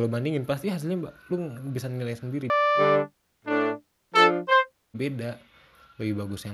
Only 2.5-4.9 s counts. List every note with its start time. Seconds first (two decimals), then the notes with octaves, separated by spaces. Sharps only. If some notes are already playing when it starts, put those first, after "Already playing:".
Already playing: D5
2.77 D3 G3 D4
3.45 A2 A3 D4
4.14 F3 D4 A4
4.48 C5